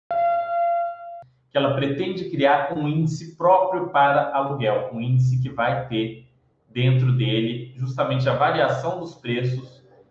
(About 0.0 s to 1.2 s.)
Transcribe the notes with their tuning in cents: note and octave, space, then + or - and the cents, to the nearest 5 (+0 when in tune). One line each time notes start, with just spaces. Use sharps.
F5 -30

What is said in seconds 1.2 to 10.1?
que ela pretende criar um índice próprio para aluguel, um índice que vai ter dentro dele justamente a variação dos preços